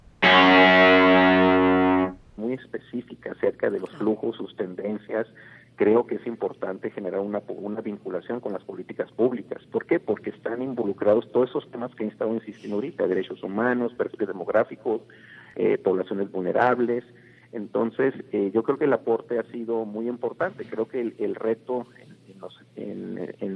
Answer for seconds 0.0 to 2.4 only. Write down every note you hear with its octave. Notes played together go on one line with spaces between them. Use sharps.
F#2 C#4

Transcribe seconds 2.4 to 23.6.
muy específica acerca de los flujos, sus tendencias, creo que es importante generar una, una vinculación con las políticas públicas. ¿Por qué? Porque están involucrados todos esos temas que he estado insistiendo ahorita, derechos humanos, perfiles demográficos, eh, poblaciones vulnerables, entonces, eh, yo creo que el aporte ha sido muy importante. Creo que el, el reto en